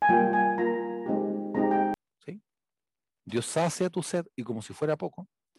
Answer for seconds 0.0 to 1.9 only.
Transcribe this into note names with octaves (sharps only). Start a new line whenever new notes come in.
G#5
G3 A#3 F4 G5
G#5
G3 A#3 F4 A#5
G#3 C4 D#4 G4
G#3 C4 D#4 G4 A#5
G5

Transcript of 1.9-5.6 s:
¿sí? Dios sacia tu sed y como si fuera poco,